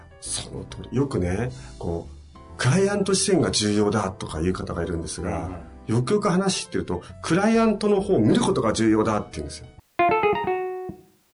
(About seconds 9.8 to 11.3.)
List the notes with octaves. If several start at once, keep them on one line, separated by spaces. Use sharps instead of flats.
F4
A4
G#4
A#5
F#4